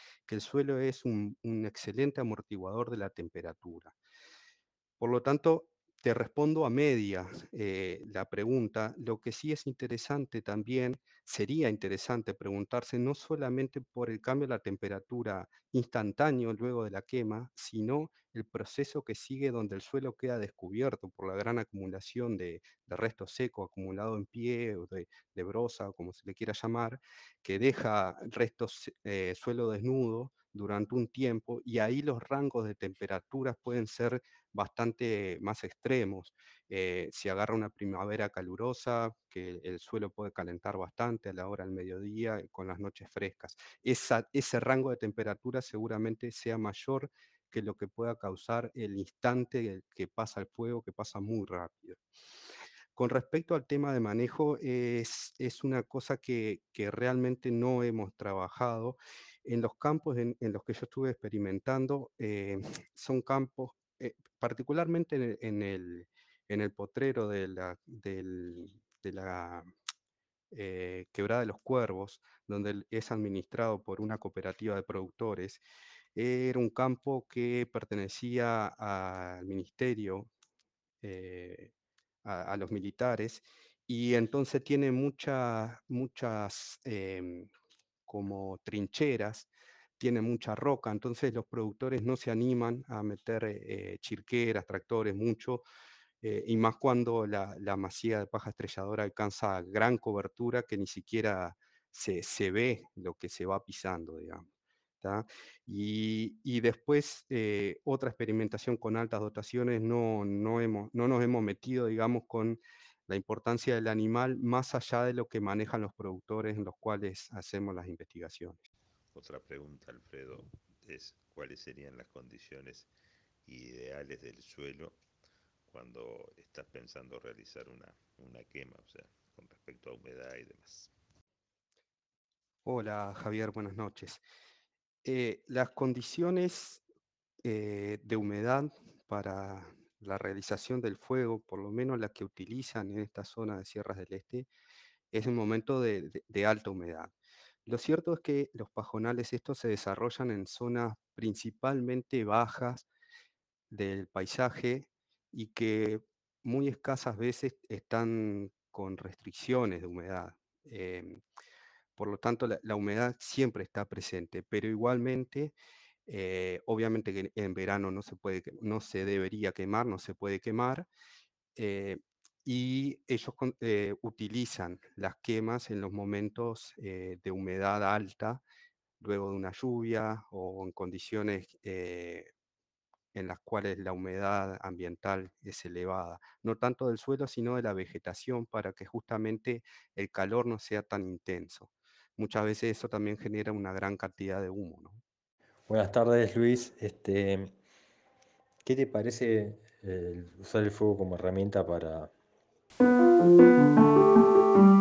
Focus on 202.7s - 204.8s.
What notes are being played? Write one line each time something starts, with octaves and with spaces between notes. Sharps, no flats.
B3
F4
F3
B3
D3
A3
G4
A3
G4
G3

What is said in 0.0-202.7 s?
que el suelo es un, un excelente amortiguador de la temperatura. Por lo tanto, te respondo a media eh, la pregunta. Lo que sí es interesante también, sería interesante preguntarse no solamente por el cambio de la temperatura instantáneo luego de la quema, sino el proceso que sigue donde el suelo queda descubierto por la gran acumulación de, restos secos acumulado en pie o de, brosa, o como se le quiera llamar, que deja restos eh, suelo desnudo durante un tiempo y ahí los rangos de temperaturas pueden ser bastante más extremos. Eh, si agarra una primavera calurosa, que el suelo puede calentar bastante a la hora del mediodía con las noches frescas. ese rango de temperatura seguramente sea mayor que lo que pueda causar el instante que pasa el fuego, que pasa muy rápido. Con respecto al tema de manejo, es, es una cosa que, que, realmente no hemos trabajado. En los campos en, los que yo estuve experimentando, eh, son campos, eh, particularmente en el, en el, potrero de la, de la eh, Quebrada de los Cuervos, donde es administrado por una cooperativa de productores, era un campo que pertenecía al ministerio a, los militares, y entonces tiene muchas, muchas em, como trincheras, tiene mucha roca, entonces los productores no se animan a meter eh, chirqueras, tractores, mucho, eh, y más cuando la, la, masía de paja estrelladora alcanza gran cobertura que ni siquiera se, se ve lo que se va pisando, digamos. Y, después eh, otra experimentación con altas dotaciones, no, no, hemos, no nos hemos metido, digamos, con la importancia del animal más allá de lo que manejan los productores en los cuales hacemos las investigaciones. Otra pregunta, Alfredo, es cuáles serían las condiciones ideales del suelo cuando estás pensando realizar una, una quema, o sea, con respecto a humedad y demás. Hola Javier, buenas noches. Eh, las condiciones eh, de humedad para la realización del fuego, por lo menos las que utilizan en esta zona de Sierras del Este, es un momento de, alta humedad. Lo cierto es que los pajonales estos se desarrollan en zonas principalmente bajas del paisaje y que muy escasas veces están con restricciones de humedad. Em, por lo tanto, la, humedad siempre está presente, pero igualmente, eh, obviamente que en verano no se, puede, no se debería quemar, no se puede quemar, eh, y ellos eh, utilizan las quemas en los momentos de humedad alta, luego de una lluvia o en condiciones en las cuales la humedad ambiental es elevada, no tanto del suelo, sino de la vegetación, para que justamente el calor no sea tan intenso muchas veces eso también genera una gran cantidad de humo. Buenas tardes, Luis. Este, ¿Qué te parece usar el fuego como herramienta para